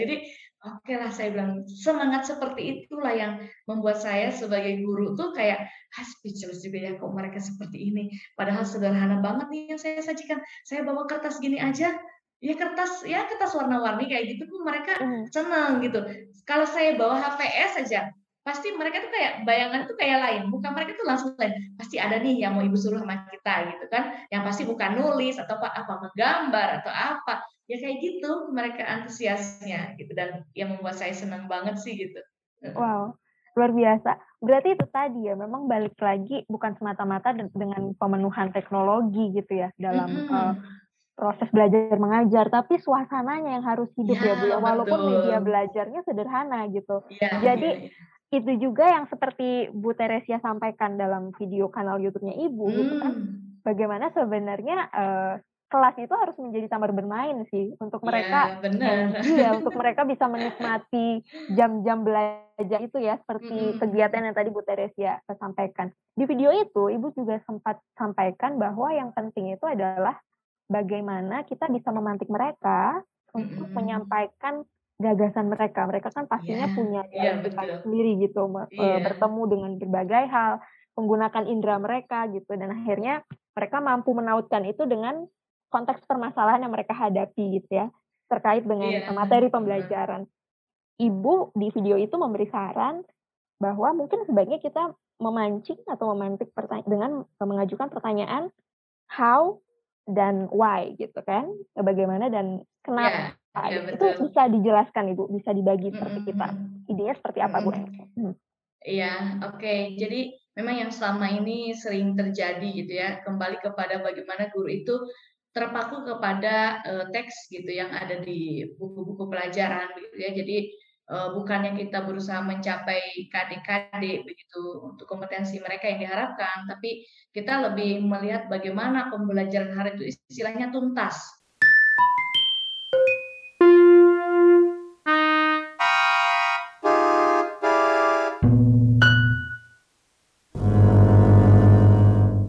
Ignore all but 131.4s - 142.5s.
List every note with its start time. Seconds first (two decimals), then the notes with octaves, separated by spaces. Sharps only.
131.62 A6
131.98 B5
132.18 C7
132.35 G7
132.93 C5
133.07 D#7
133.61 F4
135.07 D#4
135.80 F5 G5 A#5 B5 C#6 D#6
136.84 D#4 F4 G4 G#4
137.63 E4 G4 G#4 D5 F5
138.43 F1 A#2 B3
139.02 F#6
140.56 G1 G#2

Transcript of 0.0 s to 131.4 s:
Jadi oke okay lah saya bilang semangat seperti itulah yang membuat saya sebagai guru tuh kayak ah, speechless juga ya kok mereka seperti ini. Padahal sederhana banget nih yang saya sajikan. Saya bawa kertas gini aja ya kertas ya kertas warna-warni kayak gitu pun mereka mm. senang gitu. Kalau saya bawa HVS saja, pasti mereka tuh kayak bayangan tuh kayak lain. Bukan mereka tuh langsung lain. Pasti ada nih yang mau ibu suruh sama kita gitu kan. Yang pasti bukan nulis atau apa, apa menggambar atau apa. Ya kayak gitu mereka antusiasnya gitu dan yang membuat saya senang banget sih gitu. Wow, luar biasa. Berarti itu tadi ya, memang balik lagi bukan semata-mata dengan pemenuhan teknologi gitu ya dalam mm -hmm. uh, proses belajar mengajar, tapi suasananya yang harus hidup ya, ya Bu. Ya. Walaupun betul. media belajarnya sederhana gitu. Ya, Jadi ya, ya. itu juga yang seperti Bu Teresia sampaikan dalam video kanal YouTube-nya Ibu hmm. gitu kan. Bagaimana sebenarnya uh, kelas itu harus menjadi taman bermain sih untuk iya, mereka. Ya, benar. Iya, untuk mereka bisa menikmati jam-jam belajar itu ya seperti mm -hmm. kegiatan yang tadi Bu Teresia sampaikan. Di video itu Ibu juga sempat sampaikan bahwa yang penting itu adalah bagaimana kita bisa memantik mereka untuk mm -hmm. menyampaikan gagasan mereka. Mereka kan pastinya yeah. punya yeah, iya, sendiri gitu, yeah. bertemu dengan berbagai hal, menggunakan indera mereka gitu, dan akhirnya mereka mampu menautkan itu dengan konteks permasalahan yang mereka hadapi gitu ya, terkait dengan yeah. materi pembelajaran. Ibu di video itu memberi saran bahwa mungkin sebaiknya kita memancing atau memantik dengan mengajukan pertanyaan how dan why gitu kan, bagaimana dan kenapa. Yeah Nah, ya, itu bisa dijelaskan Ibu, bisa dibagi seperti mm -hmm. kita. Idenya seperti apa Bu? Hmm. Iya, oke. Okay. Jadi memang yang selama ini sering terjadi gitu ya, kembali kepada bagaimana guru itu terpaku kepada uh, teks gitu yang ada di buku-buku pelajaran gitu ya. Jadi bukannya kita berusaha mencapai KD-KD begitu untuk kompetensi mereka yang diharapkan, tapi kita lebih melihat bagaimana pembelajaran hari itu istilahnya tuntas,